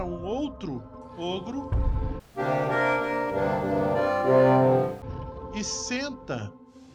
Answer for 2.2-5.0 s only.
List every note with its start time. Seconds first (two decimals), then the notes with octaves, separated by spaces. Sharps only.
2.36 D2 C3 A#3 D4 G4
2.67 C3 A#3 D4 A#4
2.99 C3 A#3 D4 A#4
3.30 D2 G2 C3 A#3 D4
3.61 D2 G2 C3 A#3 D4
3.93 G3 C4 F4 D5
4.25 C3 G3 C4 F4 D5
4.56 G2 D3 F3